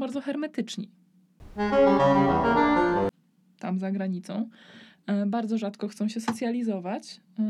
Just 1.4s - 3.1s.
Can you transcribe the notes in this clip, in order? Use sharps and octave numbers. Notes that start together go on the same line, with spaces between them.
G#3
C#4
G3
C#3
G3
E2
A#3
D4
F3
G2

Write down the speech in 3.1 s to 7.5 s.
tam za granicą. Bardzo rzadko chcą się socjalizować,